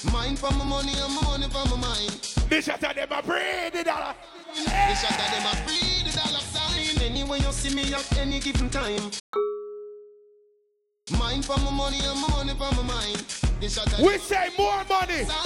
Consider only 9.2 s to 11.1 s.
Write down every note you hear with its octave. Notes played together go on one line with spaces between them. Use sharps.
G#4 E6